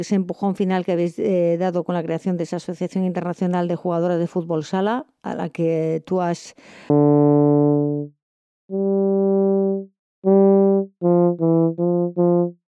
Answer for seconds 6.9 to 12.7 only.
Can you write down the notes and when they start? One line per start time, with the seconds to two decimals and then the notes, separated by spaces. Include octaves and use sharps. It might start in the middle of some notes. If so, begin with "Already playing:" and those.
Already playing: D3
8.72 G3
10.26 G3
11.03 F3
11.40 E3
11.79 F3
12.17 F3